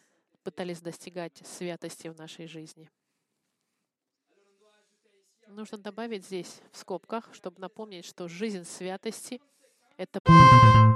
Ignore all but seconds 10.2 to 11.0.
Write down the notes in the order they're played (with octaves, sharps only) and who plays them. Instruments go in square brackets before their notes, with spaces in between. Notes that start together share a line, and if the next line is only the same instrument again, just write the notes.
[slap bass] E3 [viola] C5
[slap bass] C3
B2
A2
A2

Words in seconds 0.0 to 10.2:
пытались достигать святости в нашей жизни. Нужно добавить здесь в скобках, чтобы напомнить, что жизнь святости— это